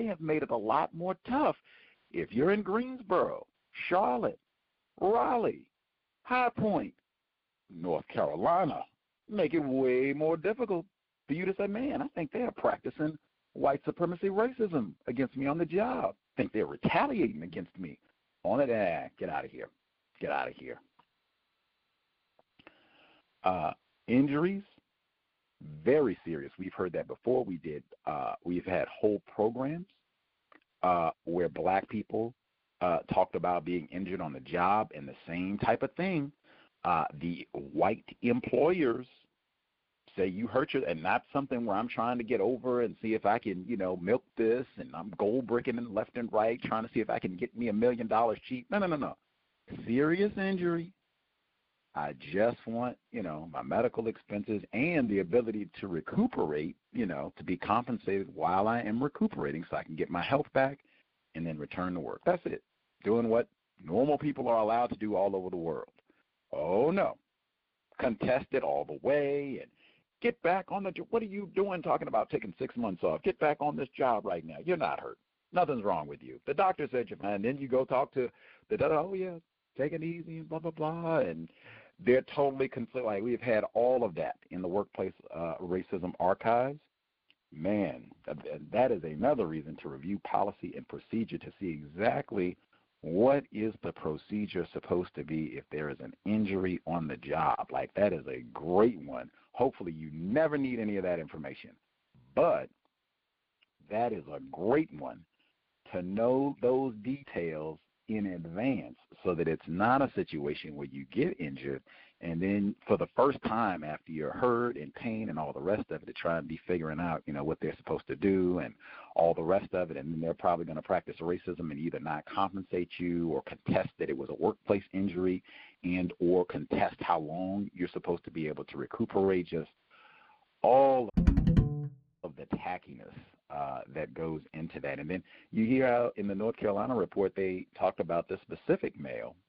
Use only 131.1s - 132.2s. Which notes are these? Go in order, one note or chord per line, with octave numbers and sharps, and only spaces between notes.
F3
C#4
D#3
E3
D3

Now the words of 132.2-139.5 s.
of the tackiness uh, that goes into that. And then you hear out in the North Carolina report they talked about this specific male